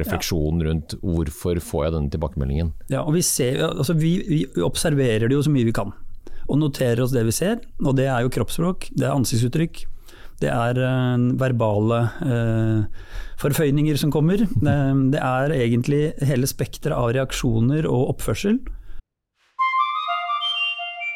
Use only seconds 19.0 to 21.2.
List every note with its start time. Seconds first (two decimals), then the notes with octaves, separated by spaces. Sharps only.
19.59 C6
19.78 D6
19.94 D#6
20.08 F5
20.28 D6
20.41 G7
20.56 F7
20.78 F5
21.00 D7